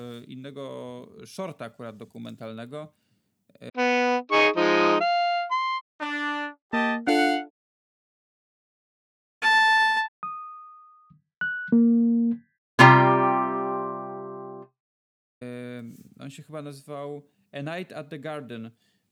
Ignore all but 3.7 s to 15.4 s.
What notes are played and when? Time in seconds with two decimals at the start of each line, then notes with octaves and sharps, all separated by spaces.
3.77 B3
4.32 D#4 G#4 C#6
4.56 F3 G#3 D#4
5.00 F5
5.51 C6
6.01 D4
6.73 A#3 G4 D#5 A5
7.07 D4 F4 A4 F5 F#5
9.42 A5
10.23 D#6
11.41 F#6
11.72 A#3
12.79 C3 G3 F4 G4 G5 A#5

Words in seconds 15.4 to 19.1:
On się chyba nazywał A Night at the Garden